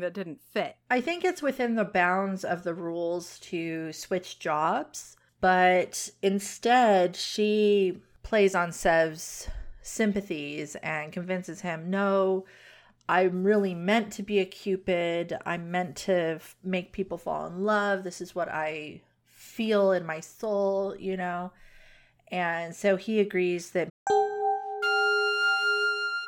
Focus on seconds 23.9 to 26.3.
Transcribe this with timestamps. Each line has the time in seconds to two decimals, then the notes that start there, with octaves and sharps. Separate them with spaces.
24.07 G#4 G5
24.82 F6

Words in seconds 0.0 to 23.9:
that didn't fit. I think it's within the bounds of the rules to switch jobs, but instead, she plays on Sev's sympathies and convinces him no, I'm really meant to be a Cupid. I'm meant to f- make people fall in love. This is what I feel in my soul, you know? And so he agrees that